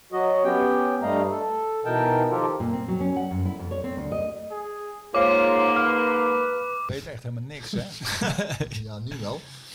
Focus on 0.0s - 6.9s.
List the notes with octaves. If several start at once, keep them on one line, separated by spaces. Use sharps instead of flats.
F#3 F#4 D#5
B3 C#4 G4 G5
G2 G3 A3 D#5 F5 A#5
A4
B2 E3 D#4 A#4 G5 A5
D#3 F3 F4 G4 A4 A#4
A#2
C4
F#3
C#4
F#5
F#2
E4
F2
C#5
C4
D2
D#5
G#4
G#2 A#3 F4 C5 C#5 D6
B4 F6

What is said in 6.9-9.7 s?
weet echt helemaal niks, hè? Ja, nu wel.